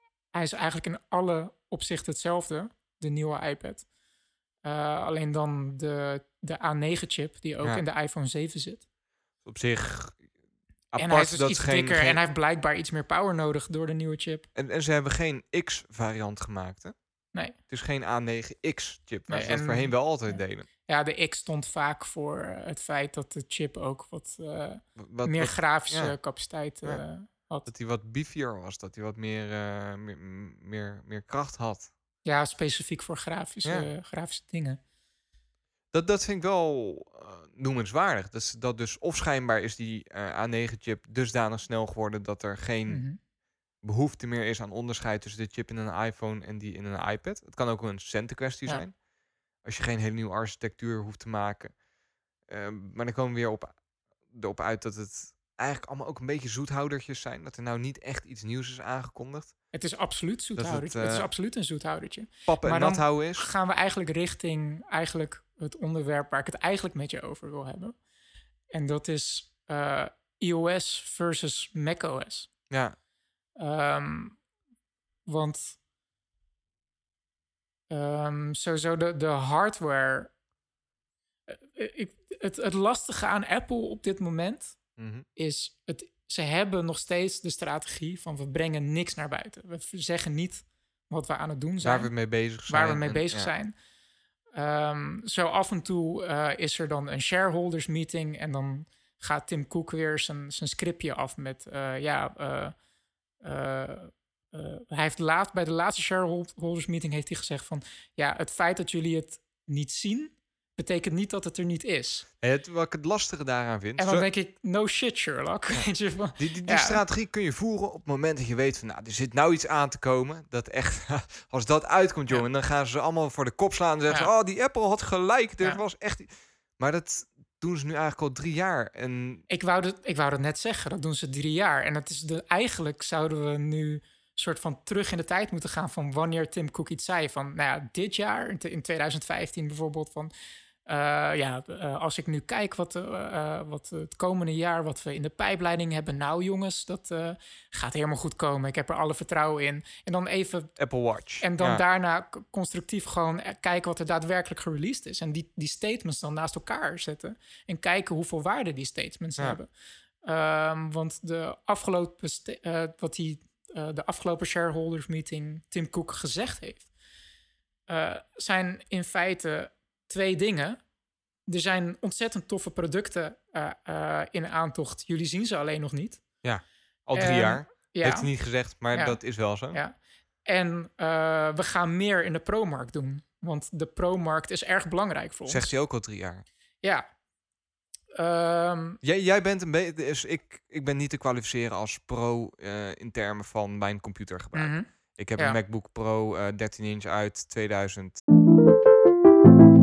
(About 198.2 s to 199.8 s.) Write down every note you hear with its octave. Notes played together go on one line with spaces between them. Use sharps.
E3 A3 D4
E4
A#4
A4 C5
A4 C5
F4
E4 G4
A2 E3 A3 C4 F4
E4